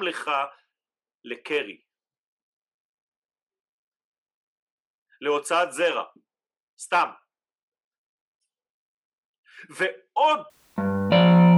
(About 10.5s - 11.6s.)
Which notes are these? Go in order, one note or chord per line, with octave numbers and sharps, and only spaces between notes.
G2
F3 D5